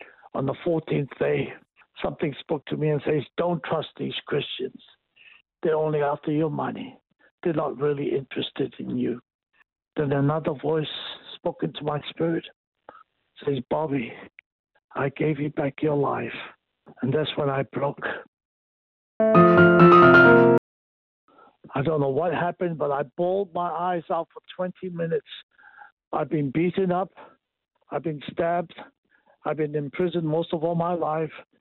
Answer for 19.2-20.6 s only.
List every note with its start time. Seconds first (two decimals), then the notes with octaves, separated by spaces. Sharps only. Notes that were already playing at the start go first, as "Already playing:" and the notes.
Already playing: A3
19.35 F3 D#6
19.57 F3 F6
19.80 F3 E6
19.92 D#6
20.02 C3 F6
20.14 F6
20.25 A#3